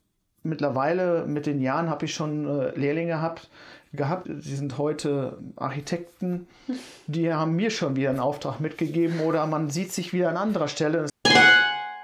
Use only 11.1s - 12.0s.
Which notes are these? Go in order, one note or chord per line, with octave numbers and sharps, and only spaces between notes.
G#5
C6
F#5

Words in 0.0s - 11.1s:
mittlerweile mit den Jahren habe ich schon äh, Lehrlinge gehabt, gehabt. Sie sind heute Architekten. Die haben mir schon wieder einen Auftrag mitgegeben oder man sieht sich wieder an anderer Stelle. Das